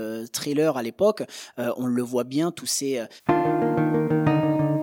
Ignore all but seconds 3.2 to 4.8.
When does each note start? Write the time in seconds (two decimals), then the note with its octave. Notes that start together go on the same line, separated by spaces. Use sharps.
3.29 D#3 D4 F4
3.45 D#3
3.62 A#3
3.77 D#3
3.94 A#3
4.10 D#3
4.26 D3 D#4
4.43 D3
4.59 D3